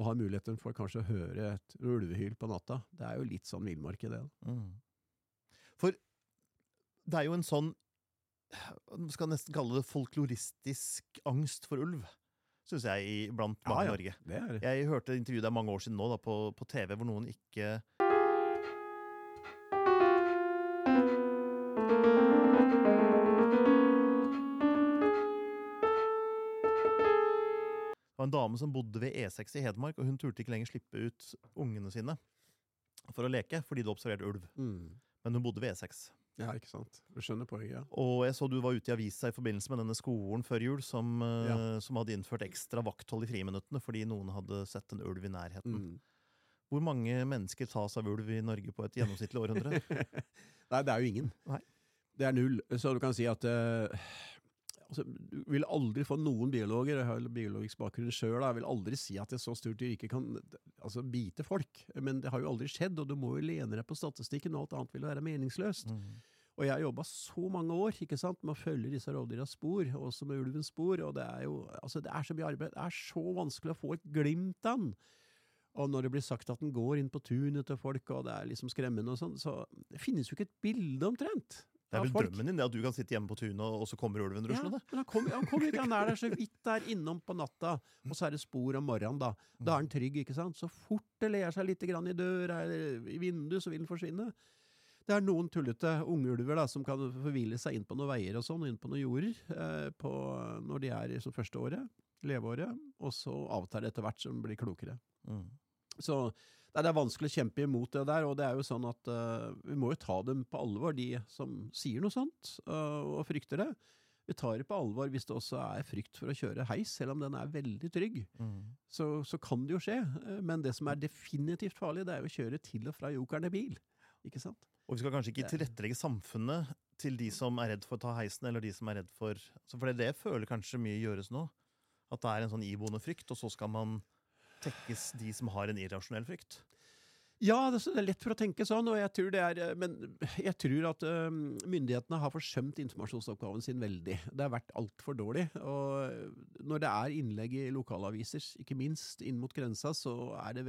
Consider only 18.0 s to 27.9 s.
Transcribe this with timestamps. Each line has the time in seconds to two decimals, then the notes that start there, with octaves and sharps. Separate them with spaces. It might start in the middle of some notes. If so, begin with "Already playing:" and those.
Already playing: F4 G4
18.10 G#4
19.72 G4
19.86 F#4
20.00 F4
20.86 C4
20.95 B3
21.77 A3
21.89 A#3
22.04 A#3
22.17 C4
22.31 D4
22.44 C4
22.53 B3
22.57 C4
22.72 A#3
22.85 G#3
22.98 A3
23.12 G#3
23.26 A3
23.38 A#3
23.52 B3
23.65 C#4
24.61 D4
24.75 D4
25.01 G#4
25.83 A4
26.64 A4
26.85 A4
26.99 A4
27.04 G#4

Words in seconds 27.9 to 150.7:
Det var en dame som bodde ved E6 i Hedmark, og hun turte ikke lenger slippe ut ungene sine for å leke, fordi det observerte ulv. Mm. Men hun bodde ved E6. Ja, ikke sant. Du skjønner poenget, ja. Og jeg så du var ute i avisa i forbindelse med denne skolen før jul, som, eh, Ja. som hadde innført ekstra vakthold i friminuttene fordi noen hadde sett en ulv i nærheten. Mm. Hvor mange mennesker tas av ulv i Norge på et gjennomsnittlig århundre? Nei, det er jo ingen. Nei. Det er null. Så du kan si at eh, altså, Du vil aldri få noen biologer, jeg har biologisk bakgrunn sjøl, jeg vil aldri si at et så stort dyr ikke kan altså, bite folk. Men det har jo aldri skjedd, og du må jo lene deg på statistikken, og alt annet vil være meningsløst. Og jeg har jobba så mange år ikke sant, med å følge disse rovdyras spor, også med ulvens spor, og det er jo altså, det er så mye arbeid. Det er så vanskelig å få et glimt av den. Og når det blir sagt at den går inn på tunet til folk, og det er liksom skremmende og sånn, så det finnes jo ikke et bilde omtrent. Det er vel folk. drømmen din, at du kan sitte hjemme på tunet, og så kommer ulven Ja, ruslende? men han kommer han kommer ikke, han er der så vidt der innom på natta, og så er det spor om morgenen, da. Da er han trygg, ikke sant? Så fort det ler seg litt grann i døra eller i vinduet, så vil den forsvinne. Det er noen tullete ungulver som kan forville seg inn på noen veier og sånn, inn på noen jorder, eh, på, når de er i første året, leveåret, og så avtar det etter hvert som de blir klokere. Mm. Så det er, det er vanskelig å kjempe imot det der, og det er jo sånn at uh, vi må jo ta dem på alvor, de som sier noe sånt, uh, og frykter det. Vi tar det på alvor hvis det også er frykt for å kjøre heis, selv om den er veldig trygg. Mm. Så, så kan det jo skje, eh, men det som er definitivt farlig, det er jo å kjøre til og fra jokeren i bil. Ikke sant? Og vi skal kanskje ikke tilrettelegge samfunnet til de som er redd for å ta heisen, eller de som er redd for For det er det føler kanskje mye gjøres nå. At det er en sånn iboende frykt, og så skal man tekkes de som har en irrasjonell frykt. Ja, det er lett for å tenke sånn, og jeg tror det er, eh, men jeg tror at eh, myndighetene har forsømt informasjonsoppgaven sin veldig. Det har vært altfor dårlig. Og når det er innlegg i lokalaviser, ikke minst inn mot grensa, så er det